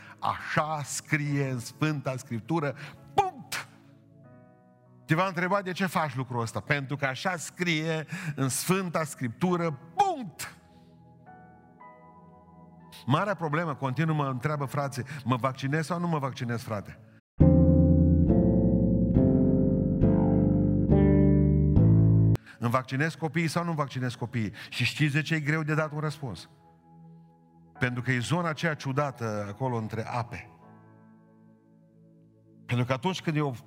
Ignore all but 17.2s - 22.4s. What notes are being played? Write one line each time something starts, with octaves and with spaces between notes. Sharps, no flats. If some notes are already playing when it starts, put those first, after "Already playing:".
E2 D3 F3 C4
B1 A2 F3
G1 F2 C3
G1 G2 F3 A3
D2 D3 G3
A1 A2 E3